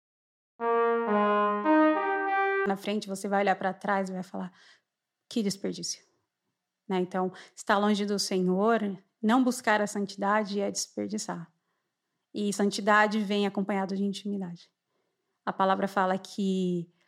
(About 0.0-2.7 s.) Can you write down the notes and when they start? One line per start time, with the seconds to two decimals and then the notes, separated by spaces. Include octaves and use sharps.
0.61 A#3
1.07 G#3
1.64 D#4
1.96 G4
2.26 G4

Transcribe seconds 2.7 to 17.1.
na frente, você vai olhar para trás e vai falar: que desperdício. Né? Então, estar longe do Senhor, não buscar a santidade é desperdiçar. E santidade vem acompanhado de intimidade. A palavra fala que